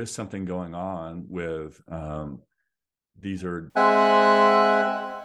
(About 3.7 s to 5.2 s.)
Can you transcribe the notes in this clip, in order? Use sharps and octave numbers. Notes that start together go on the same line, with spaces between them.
G#3 C4 E5 F#5 G#5 F#6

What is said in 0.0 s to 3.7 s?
is something going on with um, these are